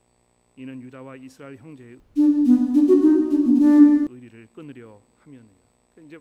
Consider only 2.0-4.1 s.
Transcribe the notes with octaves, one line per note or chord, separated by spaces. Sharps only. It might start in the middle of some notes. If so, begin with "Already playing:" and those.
D4
B3
D4
F#4
D#4
D4
B3
B3
D4